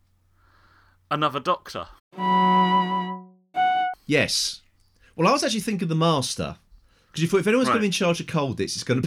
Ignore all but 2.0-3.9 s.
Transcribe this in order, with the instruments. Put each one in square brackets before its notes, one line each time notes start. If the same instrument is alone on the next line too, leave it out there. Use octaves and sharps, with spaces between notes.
[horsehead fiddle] F#3 B5
F#5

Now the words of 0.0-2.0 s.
another Doctor.